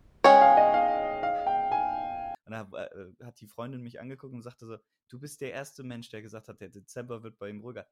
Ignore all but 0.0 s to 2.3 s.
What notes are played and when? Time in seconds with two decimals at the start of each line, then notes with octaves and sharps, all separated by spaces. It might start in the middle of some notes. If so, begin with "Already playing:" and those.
0.24 G#3 C#4 G#4 C#5 G5
0.41 F5
0.57 D#5
0.74 F5
1.23 F5
1.47 G5
1.72 G#5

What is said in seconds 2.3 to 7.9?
Und da äh, hat die Freundin mich angeguckt und sagte so, du bist der erste Mensch, der gesagt hat, der Dezember wird bei ihm ruhiger.